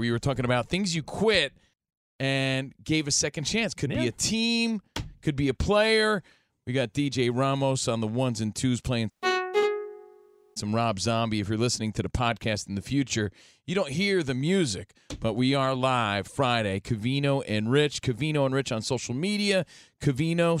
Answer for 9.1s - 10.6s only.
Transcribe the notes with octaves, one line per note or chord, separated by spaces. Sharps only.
F#4
G#4